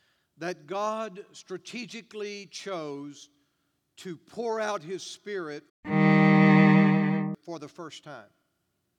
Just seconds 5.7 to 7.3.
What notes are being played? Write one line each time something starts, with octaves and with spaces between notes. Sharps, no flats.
D#3 G3